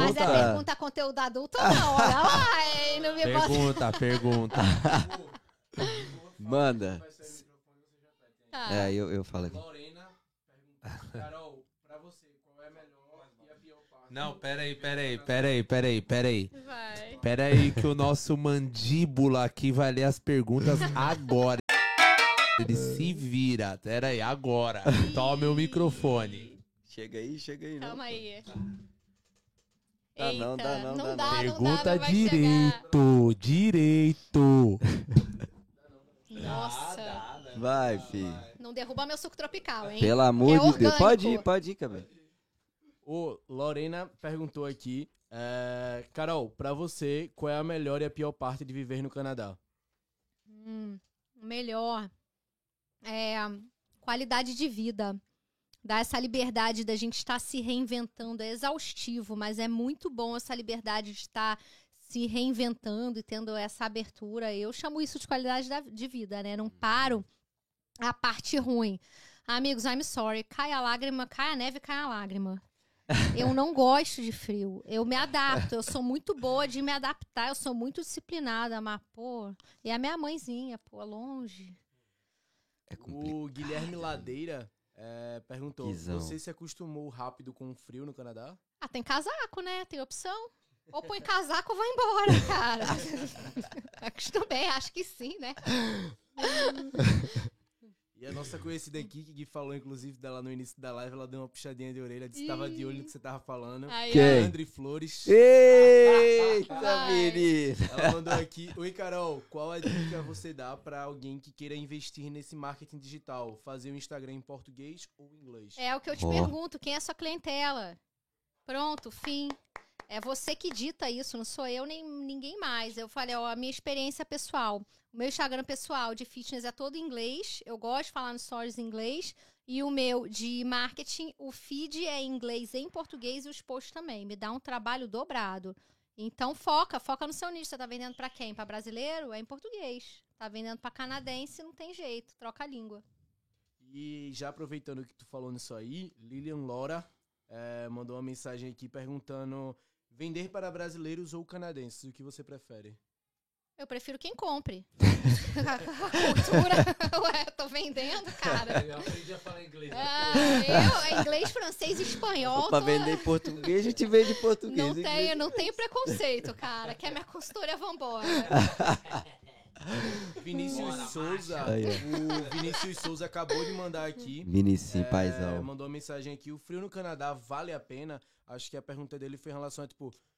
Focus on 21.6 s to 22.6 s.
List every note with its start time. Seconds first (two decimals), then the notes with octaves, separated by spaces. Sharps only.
21.69 G4 A#4 A5
21.98 E4 F#4 G4 G5
22.18 A#4 E5 D6
22.38 D#5 E5 D#6